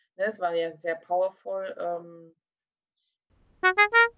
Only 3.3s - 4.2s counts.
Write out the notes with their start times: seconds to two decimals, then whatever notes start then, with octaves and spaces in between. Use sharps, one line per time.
3.63 F#4
3.78 G#4
3.94 A#4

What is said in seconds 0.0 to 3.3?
Ne, es war ja sehr powerful,